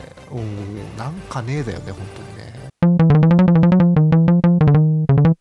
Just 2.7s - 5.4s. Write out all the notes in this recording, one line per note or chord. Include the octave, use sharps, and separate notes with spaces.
F3
E3
D3
D#3
E3
F3
F#3
F3
E3
F3
F#3
F3
D#3
E3
F3
F3
D#3
D3
D#3
C#3
D3
E3